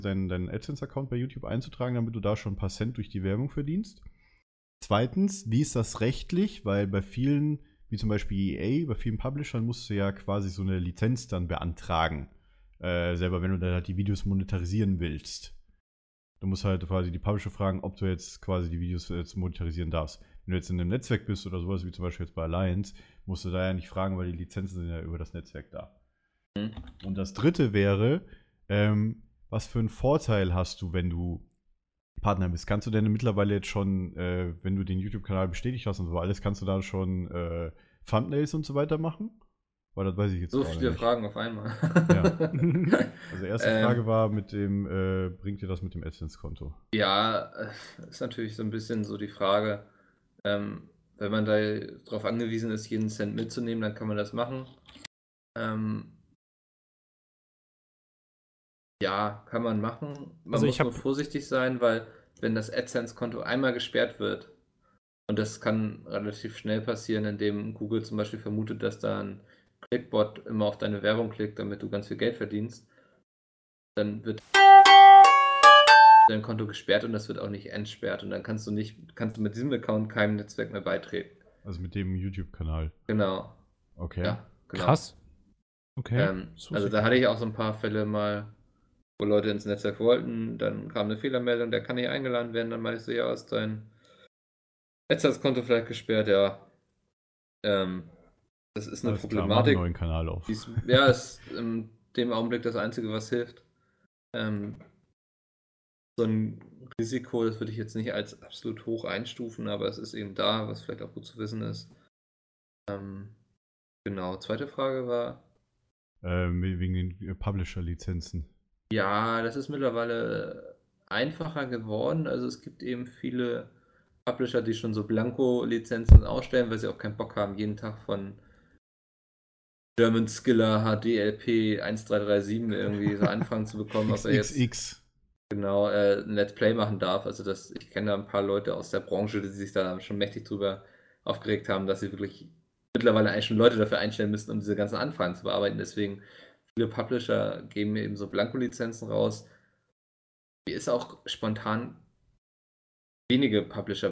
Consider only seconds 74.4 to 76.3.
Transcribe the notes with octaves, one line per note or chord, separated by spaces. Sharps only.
G4
G4 C#6
C#5
D5 G#5
A5 G6